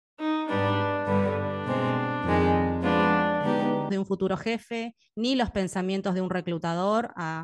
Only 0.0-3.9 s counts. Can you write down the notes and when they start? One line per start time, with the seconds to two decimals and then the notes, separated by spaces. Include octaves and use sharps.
0.20 D#4
0.48 G#2 G3 B3 D4
1.07 G2 D3 G3 B3
1.36 D4
1.65 B2 G#3 C4
2.24 F2 D#3 G#3
2.82 F3 G#3 B3 D4 F4
3.41 D3 G#3 B3 D#4 G4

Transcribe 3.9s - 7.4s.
de un futuro jefe, ni los pensamientos de un reclutador